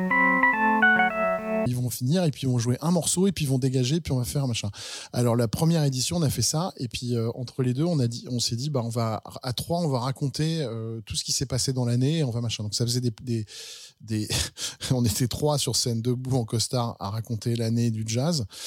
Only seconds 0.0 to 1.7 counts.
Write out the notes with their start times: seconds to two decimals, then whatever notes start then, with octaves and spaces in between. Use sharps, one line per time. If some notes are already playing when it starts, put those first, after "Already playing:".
Already playing: F#3
0.10 C4 B5
0.43 B5
0.53 A3 A5
0.82 F#5
0.96 F#3 F#5
1.10 E5
1.39 A3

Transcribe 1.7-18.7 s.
Ils vont finir et puis ils vont jouer un morceau et puis ils vont dégager et puis on va faire un machin. Alors, la première édition, on a fait ça et puis euh, entre les deux, on a dit, on s'est dit, bah, on va, à trois, on va raconter euh, tout ce qui s'est passé dans l'année et on va machin. Donc, ça faisait des, des, des... on était trois sur scène debout en costard à raconter l'année du jazz.